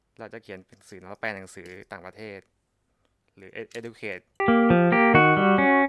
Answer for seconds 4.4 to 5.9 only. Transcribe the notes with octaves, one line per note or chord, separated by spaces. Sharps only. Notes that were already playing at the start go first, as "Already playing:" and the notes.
Already playing: G4
A#3
F3
A#3 G4
D#3 F#4
G3
C#4